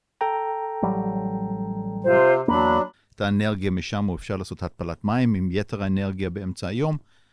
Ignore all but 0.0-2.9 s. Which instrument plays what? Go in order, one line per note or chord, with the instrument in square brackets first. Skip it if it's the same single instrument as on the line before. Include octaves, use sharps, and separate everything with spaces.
[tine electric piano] A4 G5 A#5
[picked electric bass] A1 F#3 G3
[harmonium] C3 [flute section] F4 C5
[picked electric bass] E2 A#3 [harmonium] F#3 D4 [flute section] B5